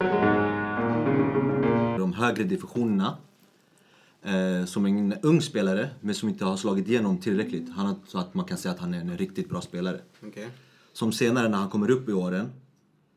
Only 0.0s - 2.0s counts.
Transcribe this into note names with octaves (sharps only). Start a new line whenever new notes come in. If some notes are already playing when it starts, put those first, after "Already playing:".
F#3
G#3
G#2
A#2
D#3
C#3
C#3
C#3
C#3
A#2